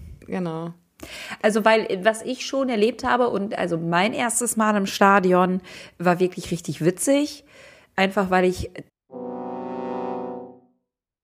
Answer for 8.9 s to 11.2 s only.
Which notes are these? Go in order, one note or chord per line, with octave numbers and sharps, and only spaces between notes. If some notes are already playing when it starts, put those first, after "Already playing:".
G2 C3 F#3 B3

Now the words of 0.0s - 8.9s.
genau. Also, weil was ich schon erlebt habe und also mein erstes Mal im Stadion war wirklich richtig witzig. Einfach weil ich